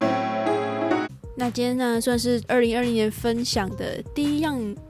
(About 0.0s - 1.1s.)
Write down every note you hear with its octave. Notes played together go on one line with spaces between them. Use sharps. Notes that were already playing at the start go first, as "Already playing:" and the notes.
A2 F#3 C4 C#4 E4
E4 G#4
E4
D#4 F#4